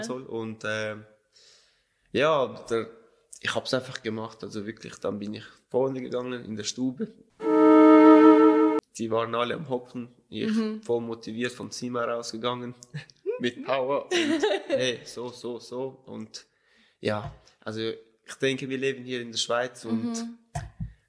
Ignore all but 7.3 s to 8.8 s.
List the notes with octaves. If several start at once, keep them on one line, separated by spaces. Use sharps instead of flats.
D#4 A4